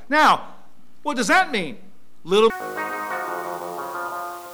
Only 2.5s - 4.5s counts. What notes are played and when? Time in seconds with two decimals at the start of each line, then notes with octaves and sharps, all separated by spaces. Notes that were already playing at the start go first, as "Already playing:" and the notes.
Already playing: F#4
2.60 G#1
2.76 G#2 D#4
2.93 G#2
3.10 F3 F#4
3.28 F2
3.45 F2
3.61 F2
3.78 C#3
3.94 F3
4.12 F3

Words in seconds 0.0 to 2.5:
Now, what does that mean? A little